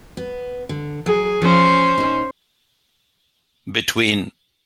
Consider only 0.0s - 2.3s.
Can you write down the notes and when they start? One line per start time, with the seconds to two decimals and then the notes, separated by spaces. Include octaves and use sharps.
0.17 B3
0.69 D3
1.06 F#3 G#4
1.42 F3 C#4 C5
1.98 A#2 D#4